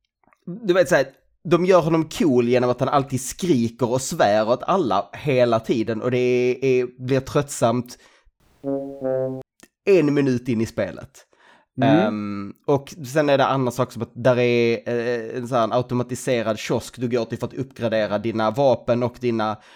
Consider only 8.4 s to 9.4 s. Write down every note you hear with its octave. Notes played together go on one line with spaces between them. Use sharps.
C#3
C3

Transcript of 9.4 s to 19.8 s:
en minut in i spelet. Mm. Ehm, och sen är det andra saker som att där är eh, en sån automatiserad kiosk du går till för att uppgradera dina vapen och dina,